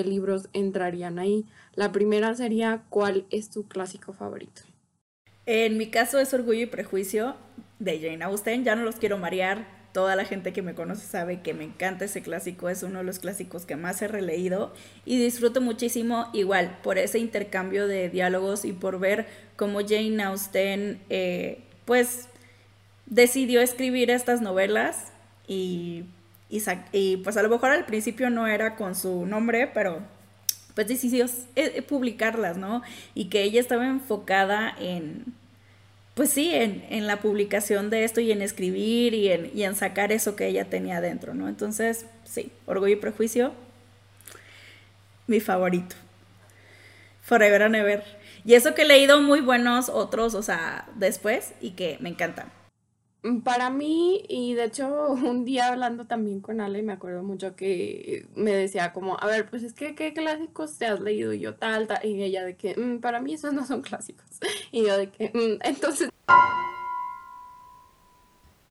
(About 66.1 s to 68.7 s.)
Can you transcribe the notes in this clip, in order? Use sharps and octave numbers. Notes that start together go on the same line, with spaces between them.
B5 C6 F6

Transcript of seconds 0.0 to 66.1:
libros entrarían ahí. La primera sería, ¿cuál es tu clásico favorito? En mi caso es Orgullo y Prejuicio de Jane Austen. Ya no los quiero marear. Toda la gente que me conoce sabe que me encanta ese clásico. Es uno de los clásicos que más he releído y disfruto muchísimo igual por ese intercambio de diálogos y por ver cómo Jane Austen eh, pues decidió escribir estas novelas y, y, pues a lo mejor al principio no era con su nombre, pero pues decidió eh, publicarlas, ¿no? Y que ella estaba enfocada en, pues sí, en, la publicación de esto y en escribir y en, y en sacar eso que ella tenía dentro, ¿no? Entonces, sí, Orgullo y Prejuicio, mi favorito. Forever and Ever. Y eso que he leído muy buenos otros, o sea, después y que me encantan. Para mí, y de hecho un día hablando también con Ale, me acuerdo mucho que me decía como, a ver, pues es que qué clásicos te has leído y yo tal, tal, y ella de que, mm, para mí esos no son clásicos. Y yo de que, mm, entonces